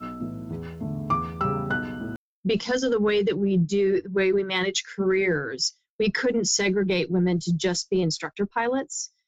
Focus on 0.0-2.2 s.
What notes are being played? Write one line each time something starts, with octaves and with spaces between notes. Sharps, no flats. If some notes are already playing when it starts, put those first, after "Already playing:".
Already playing: B1 E6
A2 E3
E2
D3 A3
E2 D6
C#3 G3 E6
B1 F#6
A2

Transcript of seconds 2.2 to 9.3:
because of the way that we do the way we manage careers we couldn't segregate women to just be instructor pilots